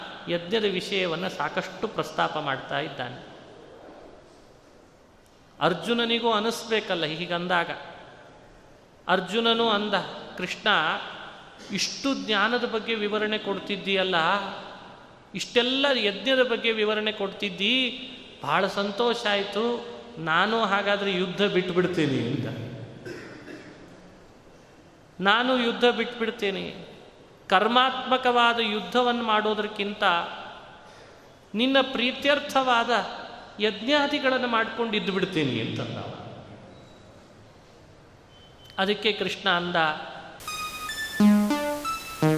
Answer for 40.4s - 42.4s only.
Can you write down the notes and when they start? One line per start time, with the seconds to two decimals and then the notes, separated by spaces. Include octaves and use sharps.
40.48 D#6
40.89 A6
41.20 G#3
41.50 D4
41.85 E6
42.22 D#3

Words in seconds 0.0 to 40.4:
ಯಜ್ಞದ ವಿಷಯವನ್ನು ಸಾಕಷ್ಟು ಪ್ರಸ್ತಾಪ ಮಾಡ್ತಾ ಇದ್ದಾನೆ. ಅರ್ಜುನನಿಗೂ ಅನಿಸ್ಬೇಕಲ್ಲ ಹೀಗಂದಾಗ. ಅರ್ಜುನನು ಅಂದ, ಕೃಷ್ಣ, ಇಷ್ಟು ಜ್ಞಾನದ ಬಗ್ಗೆ ವಿವರಣೆ ಕೊಡ್ತಿದ್ದೀಯಲ್ಲ. ಇಷ್ಟೆಲ್ಲ ಯಜ್ಞದ ಬಗ್ಗೆ ವಿವರಣೆ ಕೊಡ್ತಿದ್ದೀ. ಬಹಳ ಸಂತೋಷ ಆಯಿತು. ನಾನು ಹಾಗಾದರೆ ಯುದ್ಧ ಬಿಟ್ಬಿಡ್ತೀನಿ ಅಂತ. ನಾನು ಯುದ್ಧ ಬಿಟ್ಬಿಡ್ತೇನೆ. ಕರ್ಮಾತ್ಮಕವಾದ ಯುದ್ಧವನ್ನು ಮಾಡೋದಕ್ಕಿಂತ ನಿನ್ನ ಪ್ರೀತ್ಯರ್ಥವಾದ ಯಜ್ಞಾದಿಗಳನ್ನು ಮಾಡಿಕೊಂಡು ಇದ್ದು ಬಿಡ್ತೀನಿ ಅಂತಂದ ಅದಕ್ಕೆ ಕೃಷ್ಣ ಅಂದ,